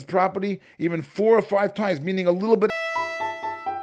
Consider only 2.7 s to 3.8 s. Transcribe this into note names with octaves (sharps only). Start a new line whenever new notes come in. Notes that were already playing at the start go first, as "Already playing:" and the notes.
Already playing: E5
B5
A5
A5
G5